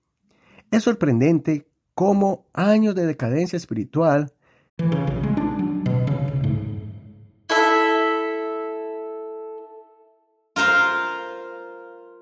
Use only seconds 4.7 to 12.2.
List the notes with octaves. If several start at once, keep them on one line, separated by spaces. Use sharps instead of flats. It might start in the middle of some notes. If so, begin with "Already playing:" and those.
E3
C#3
A#1
G#3
D4
F#3
B2
C#3
D1
G#2
E4 A4 E5
F4 A#4 C5 F5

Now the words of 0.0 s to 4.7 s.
Es sorprendente cómo años de decadencia espiritual